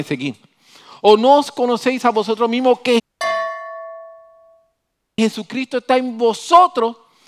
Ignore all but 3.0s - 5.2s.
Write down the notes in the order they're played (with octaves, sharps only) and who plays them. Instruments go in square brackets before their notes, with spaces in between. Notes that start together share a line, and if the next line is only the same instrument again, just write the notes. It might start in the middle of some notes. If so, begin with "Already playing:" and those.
[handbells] E5 F5 C#6 A6 C7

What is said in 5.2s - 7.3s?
Jesucristo está en vosotros,